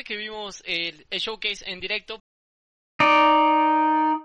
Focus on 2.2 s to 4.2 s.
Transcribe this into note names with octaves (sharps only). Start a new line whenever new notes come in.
D#4 D5